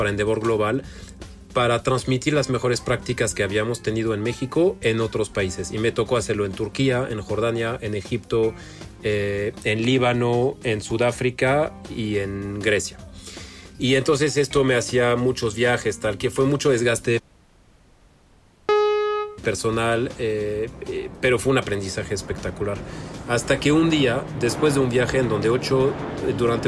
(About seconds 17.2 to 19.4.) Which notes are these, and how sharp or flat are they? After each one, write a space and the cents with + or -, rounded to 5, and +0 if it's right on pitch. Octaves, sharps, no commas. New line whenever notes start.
G#4 +15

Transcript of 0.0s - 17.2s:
para Endeavor Global para transmitir las mejores prácticas que habíamos tenido en México en otros países. Y me tocó hacerlo en Turquía, en Jordania, en Egipto, eh, en Líbano, en Sudáfrica y en Grecia. Y entonces esto me hacía muchos viajes, tal que fue mucho desgaste